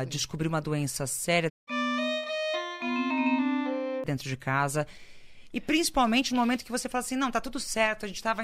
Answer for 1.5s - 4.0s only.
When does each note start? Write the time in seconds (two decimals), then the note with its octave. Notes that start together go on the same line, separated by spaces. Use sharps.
1.69 B3 D5
1.98 D#5
2.25 D#5
2.54 F4
2.82 B3 F4
2.96 C4
3.10 C4 D#4
3.18 B3
3.27 C4
3.38 D4
3.66 C4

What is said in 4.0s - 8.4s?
dentro de casa. E principalmente no momento que você fala assim: não, tá tudo certo, a gente estava